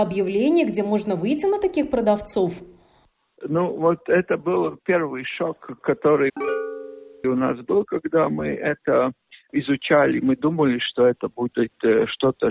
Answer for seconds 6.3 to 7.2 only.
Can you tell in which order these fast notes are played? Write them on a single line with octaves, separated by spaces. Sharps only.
C#4 G#4 A4 C5